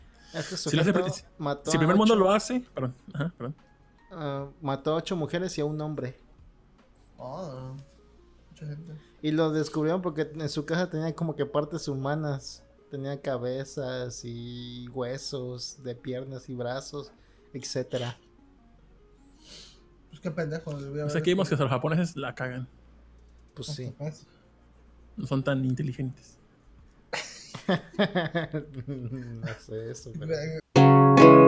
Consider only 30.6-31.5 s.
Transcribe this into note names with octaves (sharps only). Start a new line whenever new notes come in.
C#3 F#3 C#4
E3 G#3 C#4